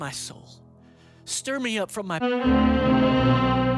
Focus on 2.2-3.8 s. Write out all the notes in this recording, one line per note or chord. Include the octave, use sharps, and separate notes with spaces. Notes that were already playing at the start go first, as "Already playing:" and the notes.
Already playing: B3
D2 D3 C4
D2 C3 D#3
B1 B2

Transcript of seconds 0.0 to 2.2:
my soul. Stir me up from my